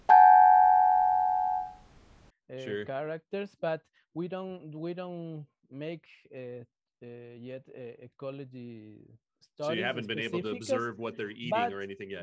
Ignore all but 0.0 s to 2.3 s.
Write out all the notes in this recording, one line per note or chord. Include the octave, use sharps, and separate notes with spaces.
F#5 G#5 A5 G6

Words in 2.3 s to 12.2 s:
uh, Sure. characters, but we don't we don't make uh, uh, yet uh, ecology studies. So you haven't been able to observe what they're eating but- or anything yet.